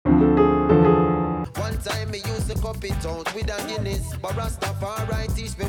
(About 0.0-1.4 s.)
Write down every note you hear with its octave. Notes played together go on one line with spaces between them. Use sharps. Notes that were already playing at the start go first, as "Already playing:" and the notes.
D2 D3 F3 C4
A4
G#4
E2 D3 F3 A4
G#4